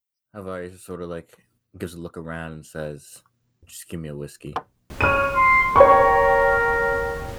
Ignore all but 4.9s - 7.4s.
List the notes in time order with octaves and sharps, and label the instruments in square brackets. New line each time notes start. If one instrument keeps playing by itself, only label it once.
[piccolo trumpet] C#5 [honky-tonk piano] F6 D#7
[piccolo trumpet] C6
[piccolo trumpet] A#4 [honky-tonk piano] C#5 G5 C#6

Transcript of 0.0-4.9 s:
Havari sort of like gives a look around and says, "Just give me a whiskey."